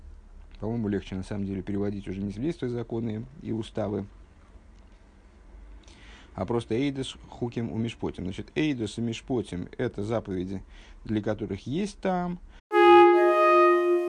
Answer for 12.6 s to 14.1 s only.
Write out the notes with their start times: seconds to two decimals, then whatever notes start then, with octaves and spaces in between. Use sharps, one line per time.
12.73 F4 G#4
13.15 F4 D#5